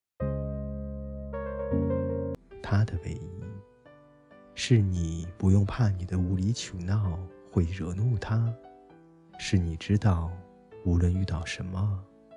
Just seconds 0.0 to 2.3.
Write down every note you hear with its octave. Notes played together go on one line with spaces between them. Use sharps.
C#2 C#3 G#3 C5 D#5
A#4 C#5
C5
A#4 C#5
F2 C#3 G3 A#3 C#4 A#4 C#5
A#4
C5
A#4